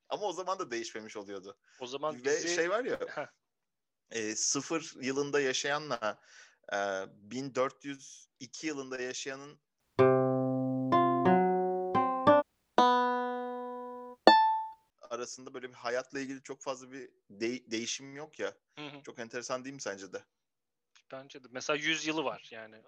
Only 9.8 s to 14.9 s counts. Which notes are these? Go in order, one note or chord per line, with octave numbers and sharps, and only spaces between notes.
C3
F4
F#3
C4
D4
B3
A5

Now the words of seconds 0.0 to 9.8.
Ama o zaman da değişmemiş oluyordu. O zaman Ve bizi... şey var ya e, sıfır yılında yaşayanla e, 1402 yılında yaşayanın